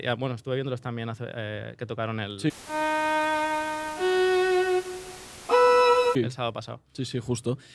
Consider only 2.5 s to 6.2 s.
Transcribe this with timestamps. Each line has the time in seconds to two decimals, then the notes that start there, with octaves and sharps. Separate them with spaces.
2.71 D#4
3.98 F#4
5.50 B4 E6